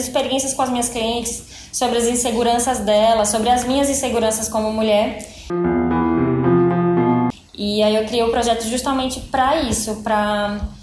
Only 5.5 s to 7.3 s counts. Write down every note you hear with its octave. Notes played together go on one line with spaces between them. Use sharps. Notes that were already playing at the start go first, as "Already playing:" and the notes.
Already playing: F3
E2
E3
C3
F3
F3
B2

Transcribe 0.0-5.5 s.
experiências com as minhas clientes, sobre as inseguranças delas, sobre as minhas inseguranças como mulher.